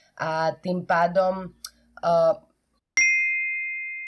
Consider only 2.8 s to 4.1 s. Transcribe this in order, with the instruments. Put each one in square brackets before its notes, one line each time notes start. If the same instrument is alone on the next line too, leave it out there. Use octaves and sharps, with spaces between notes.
[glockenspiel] C7 D#7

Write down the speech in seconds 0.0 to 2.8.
A tým pádom uh,